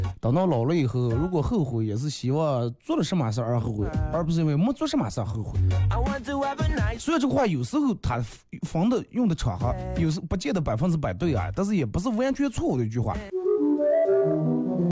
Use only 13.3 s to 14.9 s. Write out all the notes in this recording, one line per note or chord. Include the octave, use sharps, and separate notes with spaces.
F#4
G#4
D4
D5
E5
G4
D#3
B3
F#3
F3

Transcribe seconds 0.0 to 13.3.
等到老了以后，如果后悔，也是希望做了什么事而后悔，而不是因为没做什么事后悔。所以这个话有时候他放的用的场合，有时不见得百分之百对啊，但是也不是完全错误的一句话，